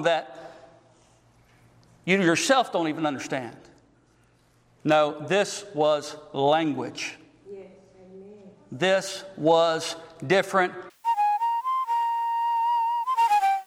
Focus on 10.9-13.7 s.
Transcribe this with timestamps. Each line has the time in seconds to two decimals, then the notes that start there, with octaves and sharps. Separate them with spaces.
11.05 A#5
11.16 G#5
11.40 A#5
11.64 C6
11.87 A#5
13.06 C6
13.16 A#5
13.30 G#5
13.41 G5